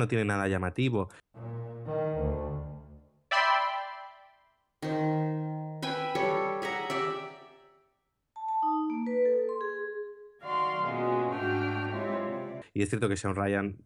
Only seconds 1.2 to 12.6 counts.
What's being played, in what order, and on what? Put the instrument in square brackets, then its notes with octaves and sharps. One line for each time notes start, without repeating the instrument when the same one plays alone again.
[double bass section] A#2
D#3
D2
[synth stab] D5 E5 G5 B5 C6
[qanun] D#3 C5
B4 E5 G5 G#5
G3 A4 C#5
G#4 E5 F#5 A#5
G4 D5 E5
[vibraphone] A5
A5
D#4
A#3
B4
A4
C6
G#4
[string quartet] D#3 F#4 D5 F5 C6
B2 G#3 A#3 C#4 F4 F#4
G#2 A3 D4 F#4 G5 F6
G#3 C4 E4 F4 G4 C#5
C3 D5